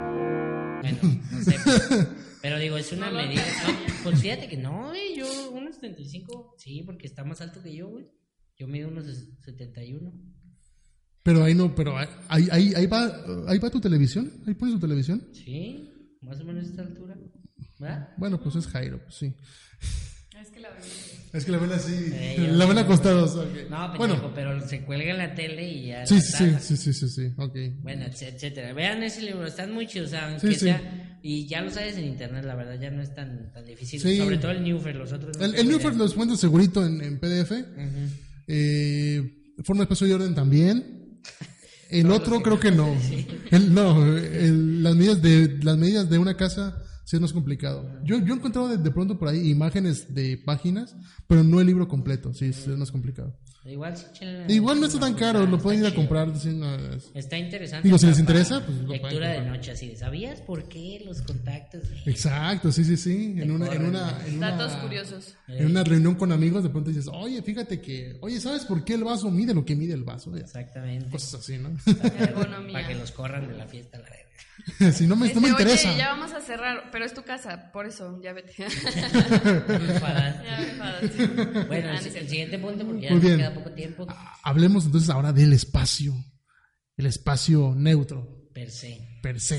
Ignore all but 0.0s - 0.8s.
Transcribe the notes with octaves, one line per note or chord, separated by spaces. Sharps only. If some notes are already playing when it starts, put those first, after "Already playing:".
Already playing: D#2 F4
D#3 C4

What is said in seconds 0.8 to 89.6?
Bueno, no sé. pero- Pero digo, es una medida. No, pues fíjate que no, güey. Yo, 1.75. Sí, porque está más alto que yo, güey. Yo mido unos 71. Pero ahí no, pero ahí, ahí, ahí, va, ahí va tu televisión, ahí pones tu televisión. Sí, más o menos a esta altura. ¿Verdad? Bueno, pues es Jairo, pues sí. Es que la veo. Es que la ven así, Eh, la ven acostados. No, pendejo, bueno, pero se cuelga en la tele y ya. sí, sí, sí, sí, sí, sí, sí, ok. Bueno, etc- etcétera. Vean ese libro, están muy chidos, o sea, aunque Sí, sí. sea. Y ya lo sabes en internet, la verdad, ya no es tan, tan difícil. Sí. Sobre todo el Newfer, los otros. no El, el idea. los encuentras segurito en, en PDF. Ujú. Eh, forma, espacio y orden también. El otro creo que no. El, no, el- las medidas de las medidas de una casa sí es más complicado. Yo, yo he encontrado de, de pronto por ahí imágenes de páginas, pero no el libro completo. Sí, es más complicado. Igual, sí, Igual no está tan caro, lo pueden ir a chido. comprar. sí, no, es- Está interesante. Digo, si les interesa, pues, lo Lectura de noche, así de, ¿sabías por qué los contactos? Exacto, sí, sí, sí. En una, en una, en una, Datos curiosos. en una reunión con amigos, de pronto dices, oye, fíjate que, oye, ¿sabes por qué el vaso mide lo que mide el vaso? Ya, Exactamente. Cosas así, ¿no? Para que los corran de la fiesta a la verga. si no me, no me interesa. Oye, ya vamos a cerrar, pero es tu casa, por eso, ya vete. Me ya me bueno, Ah, el, siguiente punto, porque ya Muy nos bien. queda poco tiempo, Hablemos entonces ahora del espacio. El espacio neutro, per se. per se.